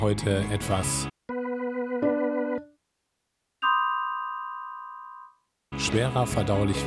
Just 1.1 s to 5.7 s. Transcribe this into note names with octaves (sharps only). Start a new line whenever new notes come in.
B3 B4
D4
B5 C6 D6 D#6 G6 F7